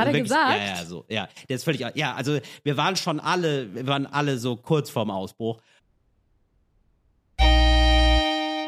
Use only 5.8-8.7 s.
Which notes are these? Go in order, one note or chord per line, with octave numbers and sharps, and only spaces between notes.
A#1 D#4 G5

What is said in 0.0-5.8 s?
Hat er Wirklich- gesagt? Ja, ja, so. Ja, der ist völlig... Ja, also wir waren schon alle, wir waren alle so kurz vorm Ausbruch.